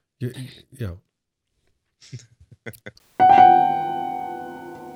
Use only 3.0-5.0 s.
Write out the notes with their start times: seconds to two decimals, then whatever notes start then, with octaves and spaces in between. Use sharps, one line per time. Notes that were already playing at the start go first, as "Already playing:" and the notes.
3.20 F#5
3.29 G5
3.38 F#5